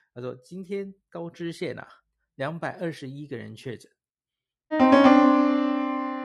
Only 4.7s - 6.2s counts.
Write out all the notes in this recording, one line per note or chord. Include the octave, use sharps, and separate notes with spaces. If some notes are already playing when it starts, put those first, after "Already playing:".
Already playing: D#4
C4
C#4
C4 D4